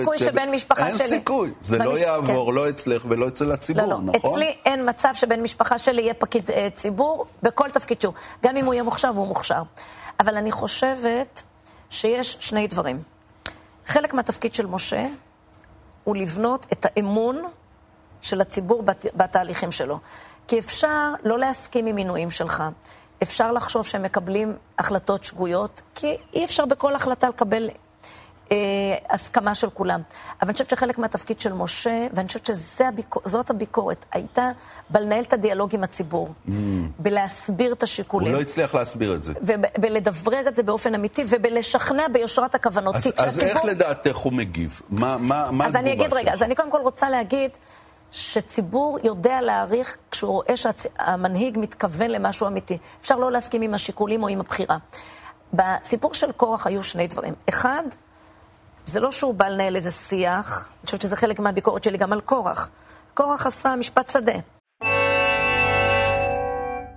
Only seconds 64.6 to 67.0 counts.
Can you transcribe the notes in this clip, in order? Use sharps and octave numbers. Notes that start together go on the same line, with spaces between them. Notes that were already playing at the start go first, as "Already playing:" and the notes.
G1 C#2 A3 B3 C#4 G5 E7